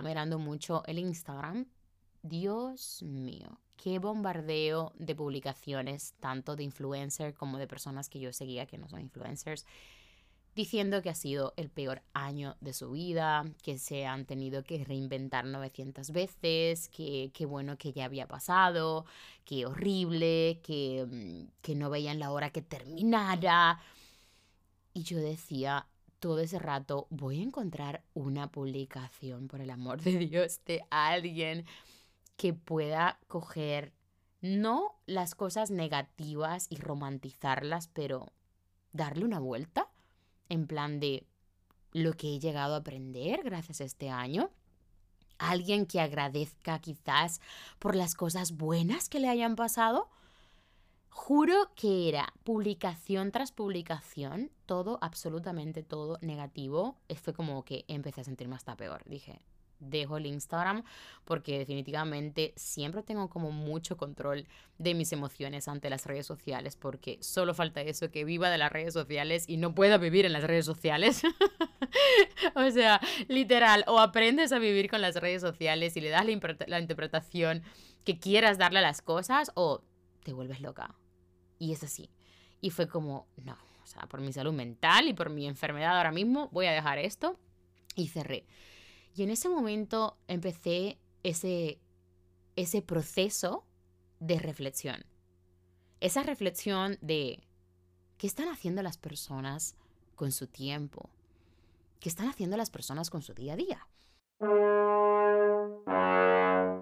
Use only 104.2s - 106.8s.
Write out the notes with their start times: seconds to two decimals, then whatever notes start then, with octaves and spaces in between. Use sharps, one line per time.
104.42 G#3
105.88 F#2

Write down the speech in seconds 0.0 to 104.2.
mirando mucho el Instagram, Dios mío, qué bombardeo de publicaciones, tanto de influencers como de personas que yo seguía que no son influencers, diciendo que ha sido el peor año de su vida, que se han tenido que reinventar 900 veces, que qué bueno que ya había pasado, que horrible, que, mm, que no veían la hora que terminara. Y yo decía, todo ese rato voy a encontrar una publicación, por el amor de Dios, de alguien que pueda coger no las cosas negativas y romantizarlas, pero darle una vuelta en plan de lo que he llegado a aprender gracias a este año. Alguien que agradezca quizás por las cosas buenas que le hayan pasado. Juro que era publicación tras publicación, todo, absolutamente todo negativo. Fue como que empecé a sentirme hasta peor. Dije, dejo el Instagram porque definitivamente siempre tengo como mucho control de mis emociones ante las redes sociales porque solo falta eso, que viva de las redes sociales y no pueda vivir en las redes sociales. o sea, literal, o aprendes a vivir con las redes sociales y le das la, interpretación que quieras darle a las cosas o te vuelves loca. Y es así. Y fue como, no, o sea, por mi salud mental y por mi enfermedad ahora mismo voy a dejar esto y cerré. Y en ese momento empecé ese, ese proceso de reflexión. Esa reflexión de qué están haciendo las personas con su tiempo, qué están haciendo las personas con su día a día.